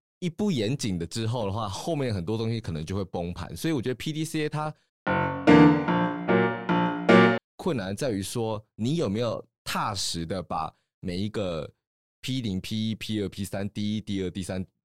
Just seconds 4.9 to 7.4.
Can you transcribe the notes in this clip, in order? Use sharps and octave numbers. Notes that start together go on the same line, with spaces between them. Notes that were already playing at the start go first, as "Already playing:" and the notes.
F#1
E2 D3 A#3
A#1
A#2 F#3 A#3
A#1
A#2 F#3 A#3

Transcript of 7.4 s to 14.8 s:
困难在于说，你有没有踏实的把每一个 P 零、P 一、P 二、P 三、第一、第二、第三。